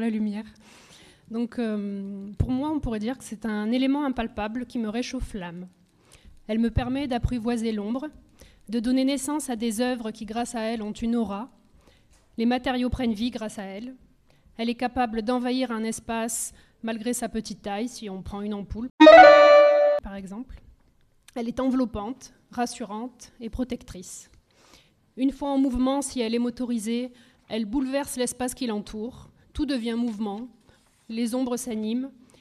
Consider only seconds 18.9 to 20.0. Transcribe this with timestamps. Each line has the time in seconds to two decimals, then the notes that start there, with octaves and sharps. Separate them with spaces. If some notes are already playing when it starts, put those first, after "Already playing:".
19.00 D#4
19.06 D#5
19.12 E5
19.17 F#5
19.23 D5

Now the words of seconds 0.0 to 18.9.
la lumière. Donc pour moi, on pourrait dire que c'est un élément impalpable qui me réchauffe l'âme. Elle me permet d'apprivoiser l'ombre, de donner naissance à des œuvres qui, grâce à elle, ont une aura, les matériaux prennent vie grâce à elle. Elle est capable d'envahir un espace malgré sa petite taille, si on prend une ampoule